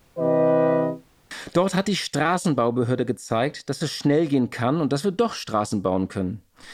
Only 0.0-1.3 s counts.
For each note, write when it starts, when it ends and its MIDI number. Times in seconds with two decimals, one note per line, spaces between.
0.18 0.89 48
0.18 0.89 52
0.18 0.89 67
0.18 0.89 71
0.18 0.89 75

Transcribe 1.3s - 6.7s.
Dort hat die Straßenbaubehörde gezeigt, dass es schnell gehen kann und dass wir doch Straßen bauen können.